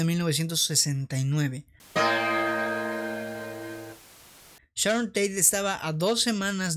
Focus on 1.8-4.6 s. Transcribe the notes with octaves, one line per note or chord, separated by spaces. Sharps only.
A2 A#3 D#5